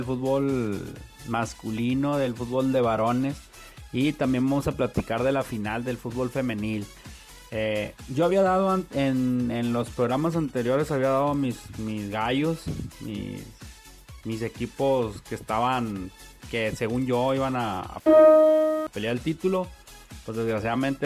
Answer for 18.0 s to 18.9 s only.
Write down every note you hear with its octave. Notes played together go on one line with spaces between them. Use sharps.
D#4